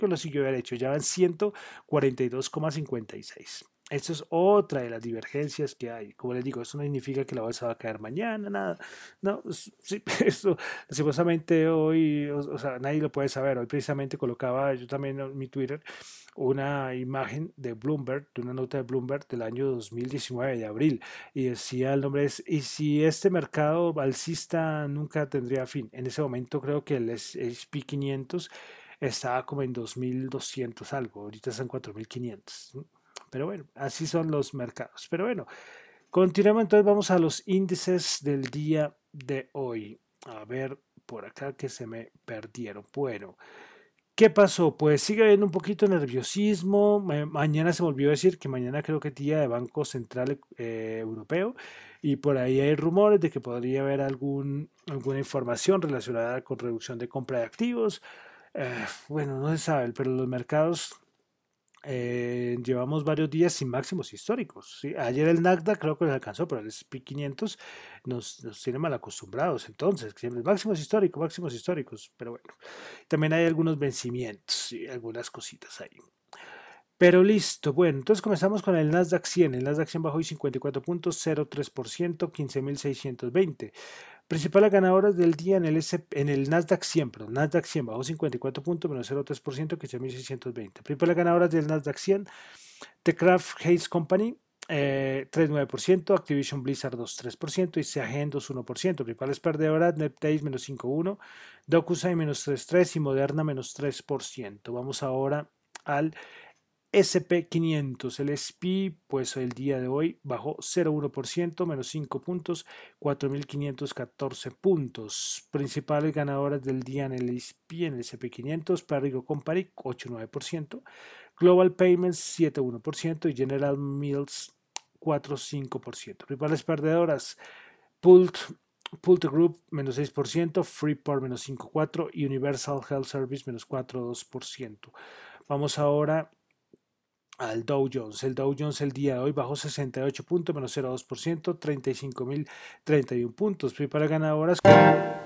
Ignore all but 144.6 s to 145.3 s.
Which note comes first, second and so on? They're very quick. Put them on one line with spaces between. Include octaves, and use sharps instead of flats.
G3 D#3 F3 F4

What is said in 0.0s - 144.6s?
que lo siguió derecho, ya van 142,56. Esto es otra de las divergencias que hay. Como les digo, eso no significa que la bolsa va a caer mañana, nada. No, sí, supuestamente hoy, o, sea, nadie lo puede saber. Hoy precisamente colocaba yo también en mi Twitter una imagen de Bloomberg, de una nota de Bloomberg del año 2019 de abril, y decía el nombre es, y si este mercado alcista nunca tendría fin. En ese momento creo que el SP 500 estaba como en 2200 algo, ahorita están 4500. Pero bueno, así son los mercados. Pero bueno, continuamos entonces, vamos a los índices del día de hoy. A ver, por acá que se me perdieron. Bueno. ¿Qué pasó? Pues sigue habiendo un poquito de nerviosismo. mañana se volvió a decir que mañana creo que día de Banco Central eh, Europeo y por ahí hay rumores de que podría haber algún, alguna información relacionada con reducción de compra de activos. Eh, bueno, no se sabe, pero los mercados eh, llevamos varios días sin máximos históricos. Ayer el Nasdaq creo que nos alcanzó, pero el SP 500 nos, tiene mal acostumbrados. Entonces, siempre máximos históricos, máximos históricos. Pero bueno, también hay algunos vencimientos y algunas cositas ahí. Pero listo, bueno, entonces comenzamos con el Nasdaq 100. El Nasdaq 100 bajó hoy 54.03%, 15.620. Principales ganadoras del día en el, en el Nasdaq 100, perdón, Nasdaq 100 bajó 54 puntos, menos 0,3%, 15.620. Principales ganadoras del Nasdaq 100, The Craft Hayes Company, eh, 3,9%, Activision Blizzard 2,3% y Seagen 2,1%. Principales perdedoras, NetDays menos 5,1%, DocuSign menos 3,3% y Moderna menos 3%. Vamos ahora al SP500, el SPI, pues el día de hoy bajó 0,1%, menos 5 puntos, 4.514 puntos. Principales ganadoras del día en el SPI, en el SP500, Perrigo Company 8,9%, Global Payments 7,1% y General Mills 4,5%. Principales perdedoras, Pult Pult Group menos 6%, Freeport menos 5,4% y Universal Health Service menos 4,2%. Vamos ahora al Dow Jones. El Dow Jones el día de hoy bajó 68 puntos, menos 0,2%, 35.031 puntos. Para ganadoras,